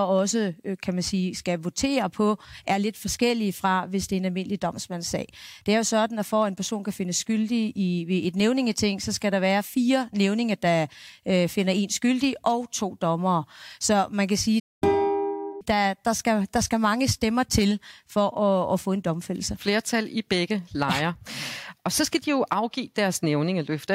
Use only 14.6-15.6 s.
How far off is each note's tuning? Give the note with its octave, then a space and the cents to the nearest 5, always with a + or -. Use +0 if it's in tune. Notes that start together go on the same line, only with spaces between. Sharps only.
D#4 +35 G4 +35